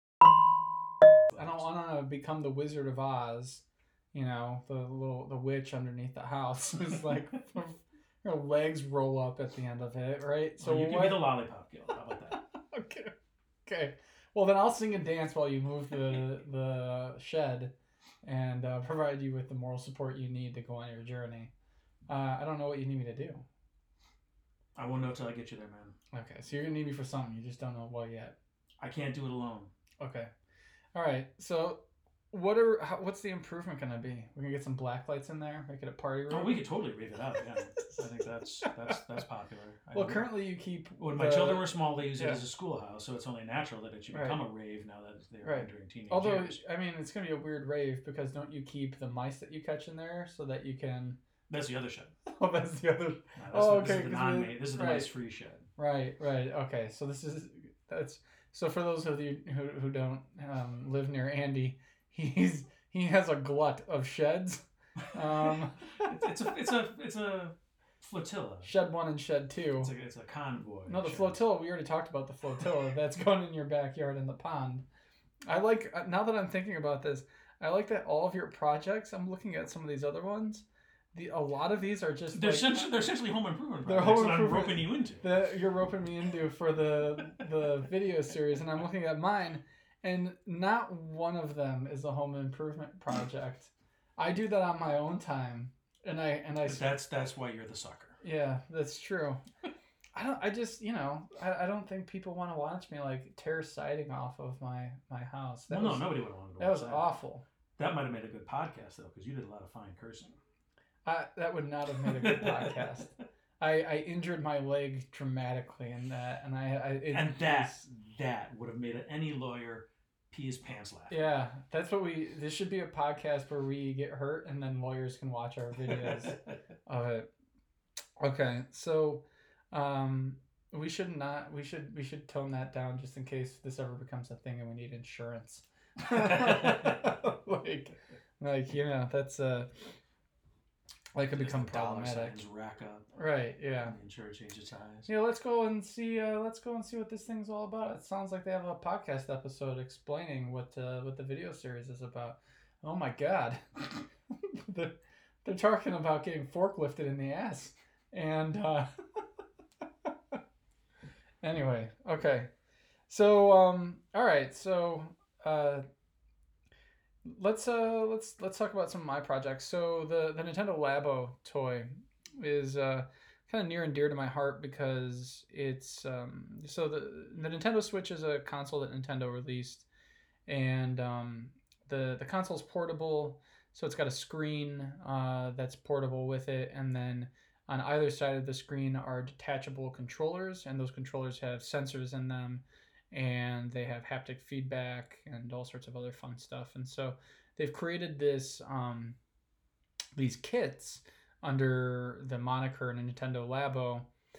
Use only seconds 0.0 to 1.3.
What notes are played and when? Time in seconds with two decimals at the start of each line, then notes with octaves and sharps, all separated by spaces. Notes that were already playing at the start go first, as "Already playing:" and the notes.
0.21 B5 C6
1.02 D#5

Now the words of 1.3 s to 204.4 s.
I don't want to become the Wizard of Oz. You know, the little the witch underneath the house is like her legs roll up at the end of it, right? So you can what- be the lollipop guild. How about that? okay. Okay. Well, then I'll sing and dance while you move the the shed, and uh, provide you with the moral support you need to go on your journey. Uh, I don't know what you need me to do. I won't know till I get you there, man. Okay, so you're gonna need me for something. You just don't know what yet. I can't do it alone. Okay. All right. So, what are how, what's the improvement gonna be? We're gonna get some black lights in there, make it a party room. Oh, we could totally rave it out. Yeah, I think that's that's that's popular. I well, currently you keep when my the- children were small, they used it as a schoolhouse, so it's only natural that it should Right. become a rave now that they're Right. entering teenage Although years. I mean, it's gonna be a weird rave because don't you keep the mice that you catch in there so that you can? That's the other shed. Oh, that's the other. No, that's Oh, the, this okay, is the 'cause non we- This is the right. mice free shed. Right, right. Okay, so this is that's so for those of you who, who don't um, live near Andy, he's he has a glut of sheds. Um, It's, it's a it's a it's a flotilla. shed one and shed two. It's a it's a convoy. No, the shed. flotilla. We already talked about the flotilla. That's going in your backyard in the pond. I like uh, now that I'm thinking about this. I like that all of your projects. I'm looking at some of these other ones. The a lot of these are just They're, like, essentially, they're essentially home improvement They're home that I'm improvement- roping you into. that you're roping me into for the the video series, and I'm looking at mine, and not one of them is a home improvement project. I do that on my own time, and I and I But that's that's why you're the sucker. yeah, that's true. I don't. I just you know I, I don't think people want to watch me like tear siding off of my my house. That well, was, no, nobody would have wanted to that was awful. That might have made a good podcast though, because you did a lot of fine cursing. I, that would not have made a good podcast. I, I injured my leg dramatically in that, and I, I it, and that was- that would have made any lawyer pee his pants laughing. Yeah, that's what we. This should be a podcast where we get hurt and then lawyers can watch our videos of it. Okay, so um, we should not. We should we should tone that down just in case this ever becomes a thing and we need insurance. like, like you know, that's uh, that could become As the dollar problematic. rack up. Right? Yeah. And insurance changes size. Yeah, let's go and see. Uh, let's go and see what this thing's all about. It sounds like they have a podcast episode explaining what uh, what the video series is about. Oh my god, they're, they're talking about getting forklifted in the ass And uh, anyway, okay. So um, all right. So uh, let's uh let's let's talk about some of my projects. So the the Nintendo Labo toy is uh kind of near and dear to my heart because it's um so the the Nintendo Switch is a console that Nintendo released and um the the console's portable so it's got a screen uh, that's portable with it and then on either side of the screen are detachable controllers and those controllers have sensors in them and they have haptic feedback and all sorts of other fun stuff. And so they've created this um, these kits under the moniker Nintendo Labo.